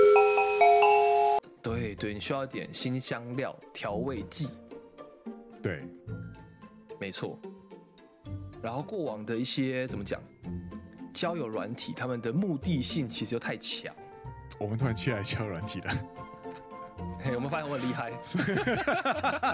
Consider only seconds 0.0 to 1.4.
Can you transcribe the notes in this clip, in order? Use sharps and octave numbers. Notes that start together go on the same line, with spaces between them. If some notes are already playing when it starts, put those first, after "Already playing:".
Already playing: G#4
G5
G5
F5
G#5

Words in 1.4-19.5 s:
对对，你需要一点辛香料、调味剂。对，没错。然后过往的一些怎么讲？交友软体，他们的目的性其实又太强。我们突然切来交友软体了，嘿，我们发现我很厉害，